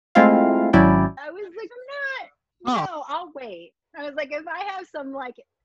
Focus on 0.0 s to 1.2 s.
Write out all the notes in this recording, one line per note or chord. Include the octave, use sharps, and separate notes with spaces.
G#3 A3 C4 E4 F4 F5
G#1 F#3 C#4 E4 D5 G5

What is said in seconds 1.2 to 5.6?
I was like, I'm not. No, I'll wait. I was like, if I have some like